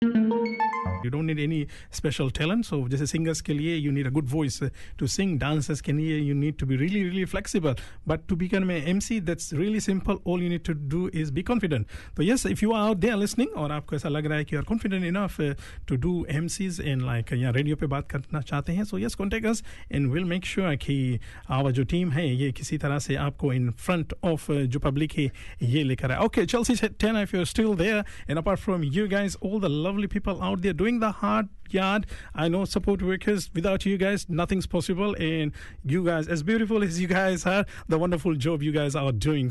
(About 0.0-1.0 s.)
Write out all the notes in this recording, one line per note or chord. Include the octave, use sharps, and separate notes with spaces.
A#3
A3
A#4
C#7
A5
C6
F#2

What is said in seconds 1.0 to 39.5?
You don't need any special talent. So जैसे singers के लिए you need a good voice uh, to sing. Dancers के लिए you need to be really really flexible. But to become an MC, that's really simple. All you need to do is be confident. So yes, if you are out there listening और आपको ऐसा लग रहा है कि you are confident enough uh, to do MCs and like uh, या radio पे बात करना चाहते हैं so yes contact us and we'll make sure कि our जो टीम है ये किसी तरह से आपको in front of uh, जो पब्लिक है ये लेकर right. Okay, Chelsea said 10 if you're still there. And apart from you guys, all the lovely people out there doing the hard yard. I know support workers. Without you guys, nothing's possible. And you guys, as beautiful as you guys are, the wonderful job you guys are doing.